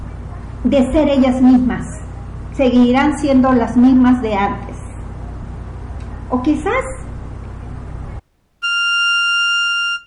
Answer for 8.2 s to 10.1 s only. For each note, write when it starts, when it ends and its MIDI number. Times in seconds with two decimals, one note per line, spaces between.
8.63 9.95 89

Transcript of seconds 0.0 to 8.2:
de ser ellas mismas. Seguirán siendo las mismas de antes. O quizás